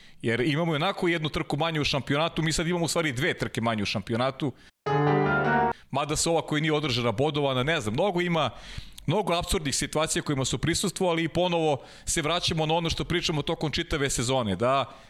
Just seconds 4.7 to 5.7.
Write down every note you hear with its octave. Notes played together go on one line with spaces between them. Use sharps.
D3 G#4
G3 G4
D2 F4
A#3 F#4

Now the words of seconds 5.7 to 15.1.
mada se ova koja nije održana bodovana, ne znam, mnogo ima mnogo absurdnih situacija kojima su prisustvovali i ponovo se vraćamo na ono što pričamo tokom čitave sezone, da